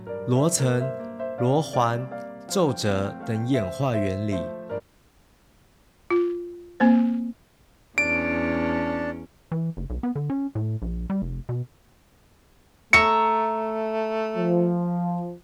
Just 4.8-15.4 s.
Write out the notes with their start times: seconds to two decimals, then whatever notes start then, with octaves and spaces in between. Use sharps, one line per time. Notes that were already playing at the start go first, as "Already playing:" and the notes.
6.10 F4
6.80 A#3 C4 C5
7.98 E2 C#4 D4 A5 D7
9.52 E3
9.77 F#1
9.90 B1
10.03 B3
10.15 D3
10.30 C#4
10.55 A2
10.82 A#1
11.10 G3
11.22 F1
11.49 B2
12.93 A3 C#5 E5 A#5 C#7
14.36 F3